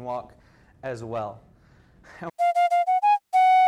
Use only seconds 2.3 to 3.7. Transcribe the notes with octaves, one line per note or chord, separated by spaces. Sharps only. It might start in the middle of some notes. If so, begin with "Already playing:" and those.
F5
F5
F5
F#5
G#5
F#5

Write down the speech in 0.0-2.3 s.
walk as well. And